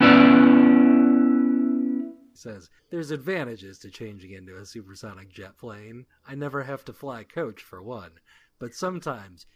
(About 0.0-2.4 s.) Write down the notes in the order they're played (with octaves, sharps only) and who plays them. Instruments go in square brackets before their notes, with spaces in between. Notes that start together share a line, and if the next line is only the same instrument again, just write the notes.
[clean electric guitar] B3 C#4 E4 B4 D5